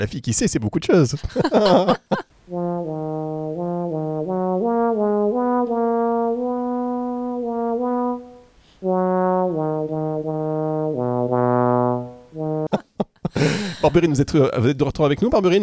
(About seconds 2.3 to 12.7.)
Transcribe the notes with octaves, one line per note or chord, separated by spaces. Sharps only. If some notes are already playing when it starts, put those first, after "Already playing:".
F3
D#3
F3
D#3
F#3
A#3
G#3
B3
A#3
B3
A#3
B3
F#3
D#3
D#3
D#3
B2
B2
D#3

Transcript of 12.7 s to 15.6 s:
Barberine, vous êtes, vous êtes de retour avec nous, Barberine.